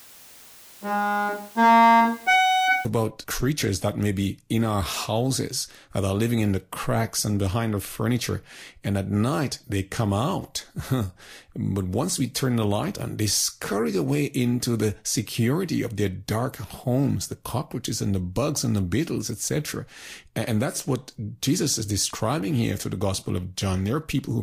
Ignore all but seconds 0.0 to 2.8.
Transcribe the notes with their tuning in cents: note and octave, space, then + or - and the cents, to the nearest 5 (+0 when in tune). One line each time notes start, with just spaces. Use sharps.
G#3 -20
A#3 -20
F#5 +20